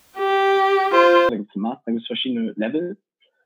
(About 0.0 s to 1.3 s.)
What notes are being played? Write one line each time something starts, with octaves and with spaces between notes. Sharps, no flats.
G4
F4 C5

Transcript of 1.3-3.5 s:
da gibt es einen Master, da gibt es verschiedene Level.